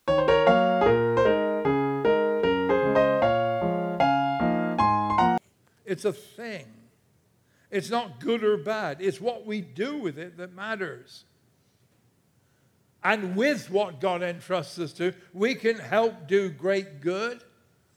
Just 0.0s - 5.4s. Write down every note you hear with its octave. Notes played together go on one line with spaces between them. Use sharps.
D#3 C#5
C5
A#4 C#5
F#3 A#3 C#5 F5
G#4
A#2 A#4
C5
G#3 D#4 A#4
C#3 G#4
G#3 D#4 A#4
F#2 A#4
G#4 C5
C#3 G#3
C5 D#5
A#2 C#5 F5
F3 G#3
C#3 F5 G#5
F3 A#3 D#4
G#2 G#5 C6
C6
F3 A#3 F#5 A#5